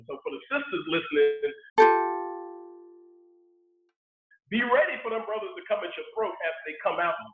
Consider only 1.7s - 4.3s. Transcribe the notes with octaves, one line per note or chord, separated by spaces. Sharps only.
F4 G4 A4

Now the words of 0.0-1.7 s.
So for the sisters listening,